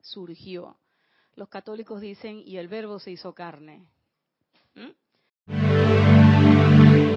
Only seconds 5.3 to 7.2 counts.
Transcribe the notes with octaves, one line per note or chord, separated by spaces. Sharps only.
G2 D3 A3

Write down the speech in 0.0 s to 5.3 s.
surgió. Los católicos dicen y el verbo se hizo carne. ¿Mm?